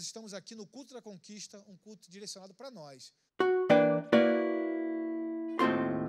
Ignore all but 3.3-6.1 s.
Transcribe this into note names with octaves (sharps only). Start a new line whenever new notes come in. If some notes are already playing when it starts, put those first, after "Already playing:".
F#4
E3 A#3 D4 B4 D5 G5
A#3 E4 F#4 B4 D5
D#2 A2 C4 F4 C6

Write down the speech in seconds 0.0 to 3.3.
estamos aqui no Culto da Conquista, um culto direcionado para nós,